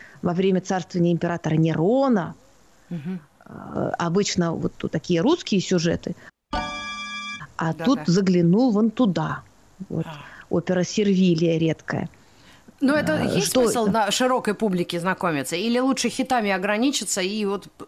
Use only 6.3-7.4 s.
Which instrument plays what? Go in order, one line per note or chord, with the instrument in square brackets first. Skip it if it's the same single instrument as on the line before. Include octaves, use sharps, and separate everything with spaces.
[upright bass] G#3 B3 [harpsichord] D4 F#5 A#5 [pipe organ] D6 G#6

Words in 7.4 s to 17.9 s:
а да, тут да. заглянул вон туда. Вот. А. Опера Сервилия редкая. Но это а, есть что... смысл на широкой публике знакомиться? Или лучше хитами ограничиться и вот